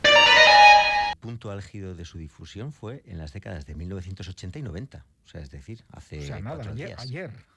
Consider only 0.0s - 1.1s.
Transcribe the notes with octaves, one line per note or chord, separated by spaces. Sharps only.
D5
A#5
B4
D#5
G#5